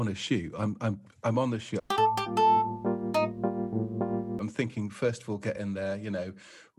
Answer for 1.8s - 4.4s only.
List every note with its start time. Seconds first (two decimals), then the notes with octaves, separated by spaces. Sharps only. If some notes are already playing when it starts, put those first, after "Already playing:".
1.90 G4
1.98 A2 A4
2.17 G4
2.26 G3 A#3 F4
2.37 A4
2.56 A2
2.84 G3 A#3 F4
3.14 A2 D#4
3.44 G3 A#3 F4
3.73 A2
4.01 G3 A#3 F4